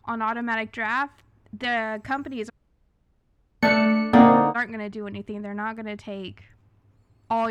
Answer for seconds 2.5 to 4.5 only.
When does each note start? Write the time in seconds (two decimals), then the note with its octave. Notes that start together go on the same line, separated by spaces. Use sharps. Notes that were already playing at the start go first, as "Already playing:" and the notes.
3.63 A3 D4 E5 C#7
4.13 D3 A#3 C4 D#4 D5